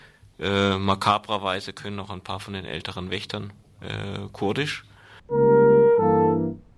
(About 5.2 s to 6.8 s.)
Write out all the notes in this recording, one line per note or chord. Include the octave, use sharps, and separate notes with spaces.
C#2 C#3 G3 A#3 A#4
G2 E3 A#3 A4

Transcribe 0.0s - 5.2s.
Äh, makabrerweise können auch ein paar von den älteren Wächtern äh, Kurdisch.